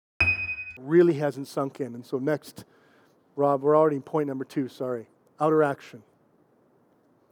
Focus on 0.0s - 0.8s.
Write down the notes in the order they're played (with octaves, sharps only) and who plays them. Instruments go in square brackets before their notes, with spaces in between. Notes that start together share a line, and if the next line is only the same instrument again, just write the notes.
[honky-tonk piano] D#7